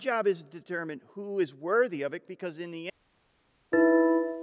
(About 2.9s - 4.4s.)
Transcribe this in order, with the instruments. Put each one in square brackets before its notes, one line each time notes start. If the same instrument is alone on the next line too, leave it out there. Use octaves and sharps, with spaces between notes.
[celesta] D#4 B4 A6 [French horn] E4